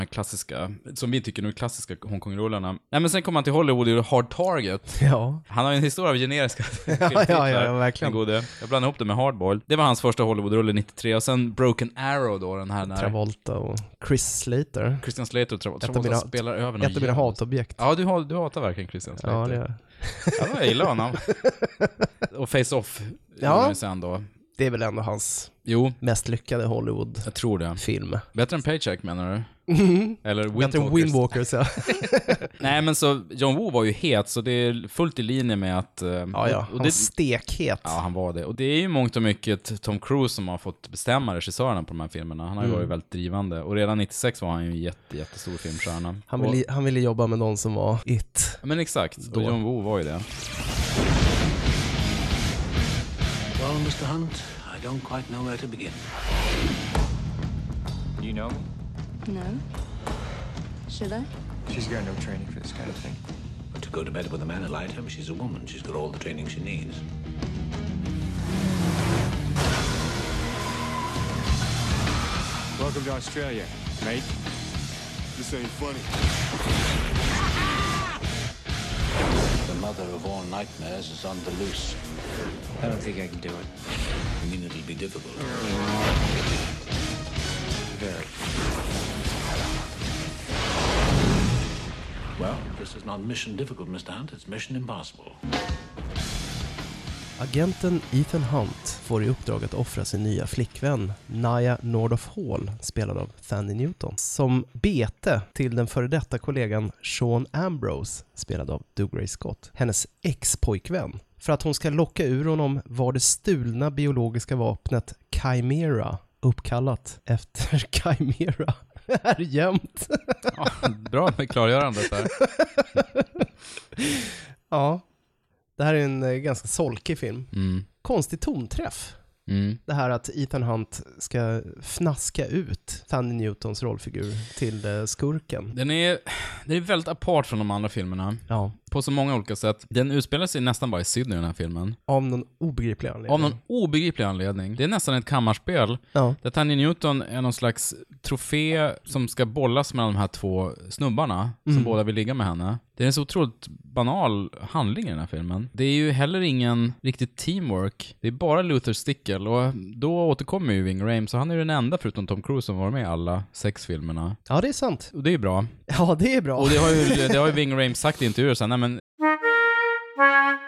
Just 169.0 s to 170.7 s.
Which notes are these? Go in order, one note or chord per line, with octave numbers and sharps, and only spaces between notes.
D#4
A#4
C#4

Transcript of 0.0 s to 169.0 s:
klassiska, som vi tycker nu är klassiska Hongkong-rullarna. Nej men sen kom han till Hollywood och gjorde Hard Target. Ja, Han har ju en historia av generiska ja, filmtitlar, ja, verkligen. gode. Jag blandade ihop det med Hardboiled. Det var hans första Hollywood-rulle 93 och sen Broken Arrow då, den här när Travolta och Chris Slater. Christian Slater och Tra- av Travolta mina- spelar över någon Ett av mina hatobjekt. Ja, du, har, du hatar verkligen Christian Slater. Ja, det är Ja, jag gillar honom. och Face-Off Ja. sen då. Det är väl ändå hans Jo, mest lyckade Hollywood-film. jag tror det. Bättre än Paycheck menar du? Eller Bättre än Windwalkers? Windwalkers, ja. Nej men så, John Woo var ju het, så det är fullt i linje med att... eh, Ja, ja. och Han var stekhet. Ja, han var det. Och det är ju mångt och mycket Tom Cruise som har fått bestämma regissörerna på de här filmerna. Han har ju Mm. varit väldigt drivande. Och redan 96 var han ju en jätte, jättestor filmstjärna. Han och, ville, han ville jobba med någon som var it. Men exakt, Då. och John Woo var ju det. Well, Mr. Hunt, I don't quite know where to begin. You know me? No. Should I? She's got no training for this kind of thing. But to go to bed with a man like him, she's a woman. She's got all the training she needs. Welcome to Australia, mate. This ain't funny. The mother of all nightmares is on the loose. I don't think I can do it. I mean, it'll be difficult. Very. Well, this is not mission difficult, Mr. Hunt. It's mission impossible. Agenten Ethan Hunt får i uppdrag att offra sin nya flickvän Naya Nordoff Hall, spelad av Fanny Newton, som bete till den före detta kollegan Sean Ambrose, spelad av Dougray Scott, hennes ex-pojkvän, för att hon ska locka ur honom var det stulna biologiska vapnet Chimera, uppkallat efter Chimera. är jämt. Ja, bra med klargörandet där. ja, det här är en eh, ganska solkig film. Mm. Konstig tonträff. Mm. Det här att Ethan Hunt ska fnaska ut Fanny Newtons rollfigur till eh, skurken. Den är, den är väldigt apart från de andra filmerna. Ja, På så många olika sätt. Den utspelar sig nästan bara i Sydney, den här filmen. av någon obegriplig anledning. Av någon obegriplig anledning. Det är nästan ett kammarspel. Ja, Där Tanya Newton är någon slags trofé som ska bollas mellan de här två snubbarna, som Mm. båda vill ligga med henne. Det är en så otroligt banal handling i den här filmen. Det är ju heller ingen riktigt teamwork. Det är bara Luther Stickle och då återkommer ju Ving Rhames, så han är ju den enda förutom Tom Cruise som var med i alla sex filmerna. Ja, det är sant. Och det är bra. Ja, det är bra. Och det har ju, det har ju Ving Rhames sagt i intervjuer här, nej men